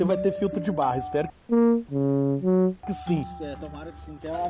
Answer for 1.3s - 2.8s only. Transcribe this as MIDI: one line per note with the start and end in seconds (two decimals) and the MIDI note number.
1.51 1.76 58
1.91 2.36 49
2.42 2.67 54